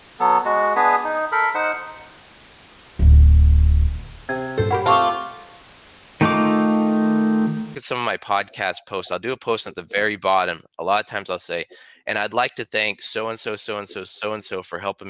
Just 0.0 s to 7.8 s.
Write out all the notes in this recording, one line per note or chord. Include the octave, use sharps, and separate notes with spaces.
F#3 B3 A4
G#3 F#4
B3 D4 G#4 B4
D#4
A4 A#4 B5
D#4 C5 F#5
D1 D2
C3 G#6
G2 A#2 A4 C5
G4 A#4 C#5 F#5 B5
A3 C4 F4 A5 C#6 D6
D#3 A3 D#4 F4 D6